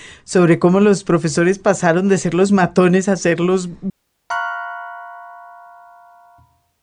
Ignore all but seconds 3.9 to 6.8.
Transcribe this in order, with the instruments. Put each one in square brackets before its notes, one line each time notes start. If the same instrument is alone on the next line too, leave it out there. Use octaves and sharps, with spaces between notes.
[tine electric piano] F5 A#5 B5 C#6 F6 F#6